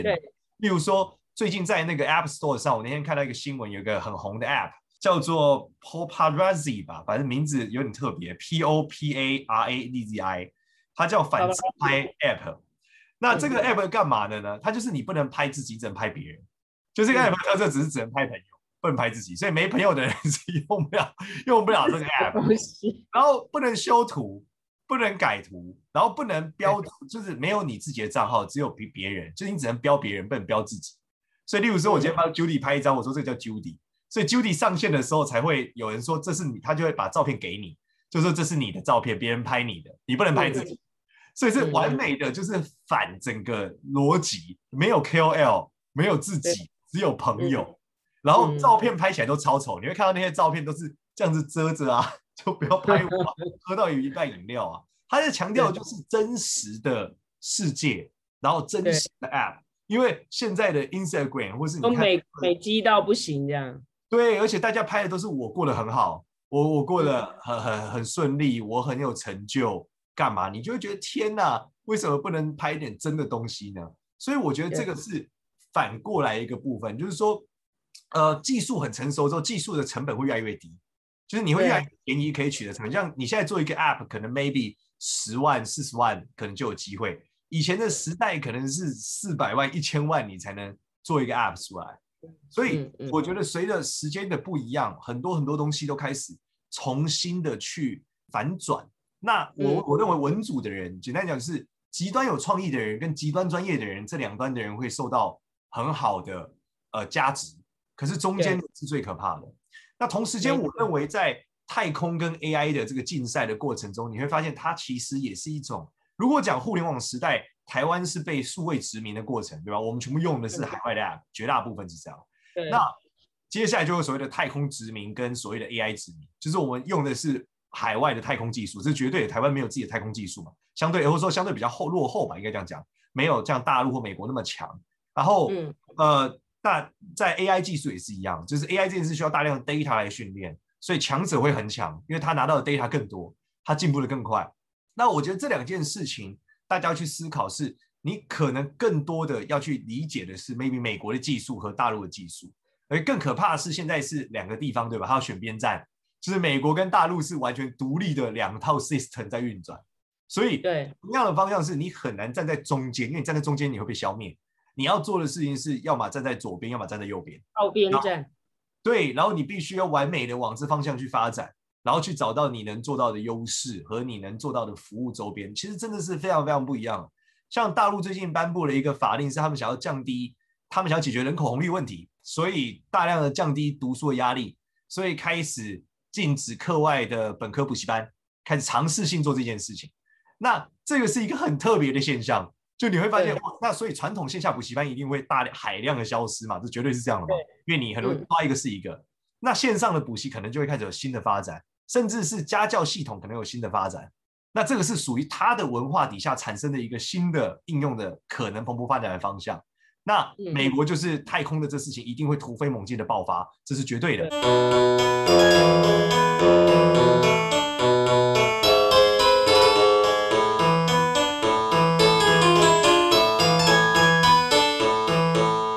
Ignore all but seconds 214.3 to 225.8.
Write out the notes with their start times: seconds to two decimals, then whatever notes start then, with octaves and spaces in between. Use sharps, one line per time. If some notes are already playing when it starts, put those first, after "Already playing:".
Already playing: D4
214.43 B2
214.71 B2
214.99 B3
215.26 F2 F5
215.39 G#5
215.51 E3 F5
215.84 G#3
216.11 B3
216.40 F2
216.68 E3
216.95 B2
217.23 A3
217.52 D4
217.79 B2
218.07 B2
218.35 A3
218.63 G#2 E5
218.91 G#3 C5
219.19 C4 B4
219.47 G#2 A4
219.55 B4
219.62 A4
219.76 G#2
220.04 G#3
220.31 A2
220.59 E3
220.88 B3
221.15 D4
221.43 A2
221.72 E3
221.99 A2 A4
222.20 G#4
222.27 E3
222.42 F4
222.56 G#3
222.62 E4
222.83 D4 F4
223.11 A2 E5
223.39 E3 F5
223.59 A5
223.67 A2 G#5
223.95 E3 G#5
224.23 B3 B4
224.51 D4 A4
224.80 A2
225.08 E3
225.35 A2